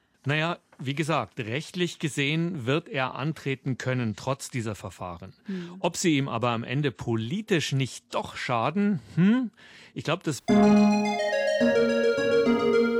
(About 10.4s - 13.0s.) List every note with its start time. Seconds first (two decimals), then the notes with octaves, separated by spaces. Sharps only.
10.48 G#3 F5
10.63 G#5
10.76 G#5
10.91 G#5
11.05 F5
11.19 D#5
11.32 C#5
11.47 D#5
11.60 A#3 C#5
11.75 A#4
11.89 C#5
12.03 A#4
12.17 C#4 C#5
12.31 A#4
12.46 A#3 G#4
12.59 G#4
12.73 A#4